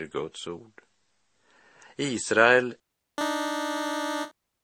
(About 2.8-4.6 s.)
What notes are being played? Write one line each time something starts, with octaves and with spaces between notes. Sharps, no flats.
D4 D#4